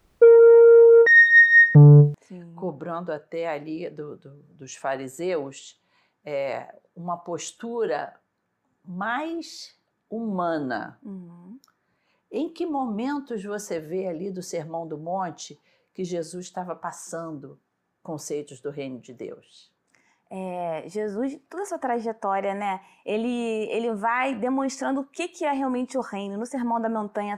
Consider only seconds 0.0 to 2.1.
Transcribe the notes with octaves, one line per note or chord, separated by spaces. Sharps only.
A#4
A#6
D3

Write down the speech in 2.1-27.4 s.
Sim. Cobrando até ali do, do, dos fariseus é, uma postura mais humana. Uhum. Em que momentos você vê ali do Sermão do Monte que Jesus estava passando conceitos do reino de Deus? É, Jesus, toda a sua trajetória, né? Ele, ele vai demonstrando o que, que é realmente o reino. No Sermão da Montanha